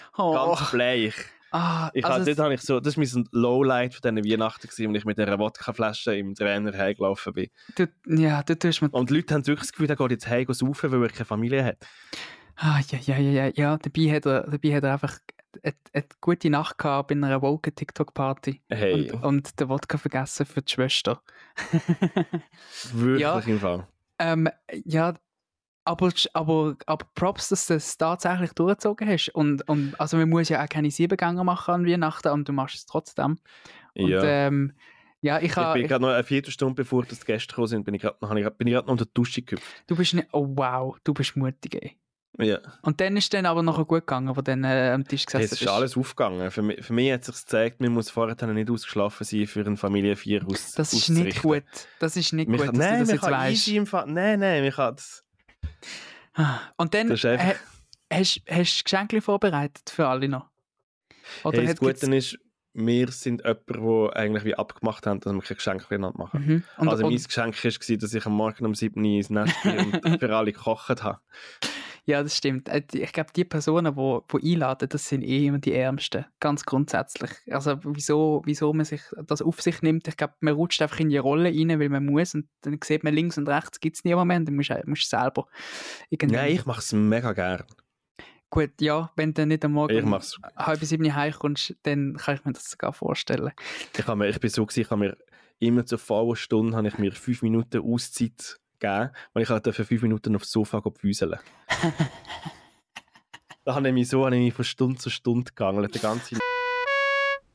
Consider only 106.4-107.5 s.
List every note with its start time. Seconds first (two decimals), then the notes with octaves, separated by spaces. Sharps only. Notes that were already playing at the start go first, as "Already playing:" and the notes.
Already playing: B4
106.86 C#5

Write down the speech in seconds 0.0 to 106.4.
Oh. Ganz bleich. Ah, Ich also dort habe ich so, das war mein Lowlight von diesen Weihnachten, gewesen, als ich mit dieser Wodkaflasche im Trainer heimgelaufen bin. du, ja, du tust mir. Und die Leute haben wirklich das Gefühl, der geht jetzt heim saufen, weil er keine Familie hat. Ah, ja, ja, ja, ja, ja. Dabei hat er, dabei hat er einfach eine, eine gute Nacht gehabt bei einer woke TikTok-Party. Hey, Und, und den Wodka vergessen für die Schwester. wirklich ja. im Fall. Ähm, ja, aber, aber, aber Props, dass du es tatsächlich durchgezogen hast. Und, und also man muss ja auch keine Siebengänger machen an Weihnachten und du machst es trotzdem. Und ja. ähm, ja, ich ich habe. bin gerade noch eine Viertelstunde bevor die Gäste gekommen sind, bin ich gerade noch, ich grad- ich noch unter die Dusche gehüpft. Du bist nicht. Oh wow, du bist mutig, ey. Ja. Und dann ist dann aber nachher gut gegangen, wo dann äh, am Tisch gesessen Hey, es ist alles aufgegangen. Für mich, für mich hat es sich gezeigt, man muss vorher nicht ausgeschlafen sein, für eine Familienfeier aus, Das ist nicht gut. Das ist nicht Man gut, kann, nein, das jetzt weißt. easy im Fall. Nein, nein, man kann das. Und dann einfach- hast du Geschenke vorbereitet für alle noch? Oder Hey, das Gute ist, wir sind jemand, der eigentlich wie abgemacht haben, dass wir kein Geschenk miteinander machen. Mhm. Und, also mein und, Geschenk war, dass ich am Morgen um 7 Uhr ins Nest bin und für alle gekocht habe. Ja, das stimmt. Äh, Ich glaube, die Personen, die wo, wo einladen, das sind eh immer die Ärmsten. Ganz grundsätzlich. Also wieso, wieso man sich das auf sich nimmt, ich glaube, man rutscht einfach in die Rolle rein, weil man muss und dann sieht man links und rechts gibt es niemanden, dann musst du musst selber irgendwie... Nein, ich mache es mega gern. Gut, ja, wenn du nicht am Morgen Ich um mach's. halb sieben heimkommst, dann kann ich mir das sogar vorstellen. Ich, habe mir, ich bin so gewesen, ich habe mir immer zur vollen Stunde habe ich mir fünf Minuten Auszeit gegeben, weil ich halt für fünf Minuten aufs Sofa gewüseln. da habe ich mich so habe ich mich von Stunde zu Stunde gegangen, den ganzen